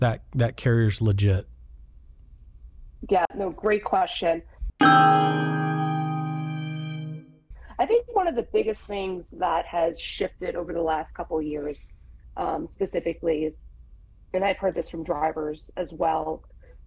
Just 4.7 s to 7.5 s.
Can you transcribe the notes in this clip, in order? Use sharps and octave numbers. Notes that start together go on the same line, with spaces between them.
C3 D#3 D4 G#4 G5 E6